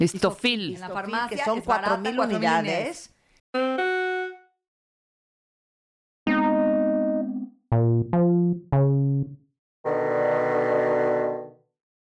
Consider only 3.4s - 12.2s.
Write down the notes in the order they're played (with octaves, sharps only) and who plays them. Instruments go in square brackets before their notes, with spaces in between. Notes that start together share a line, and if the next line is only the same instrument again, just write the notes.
[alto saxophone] C4
F#4
[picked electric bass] G#3 B3 C4 [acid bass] D#4
[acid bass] A#2
F3
C#3
[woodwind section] B2 D3 D#3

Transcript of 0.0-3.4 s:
Histofil. En la farmacia que son es barata, 4.000 4,000 unidades.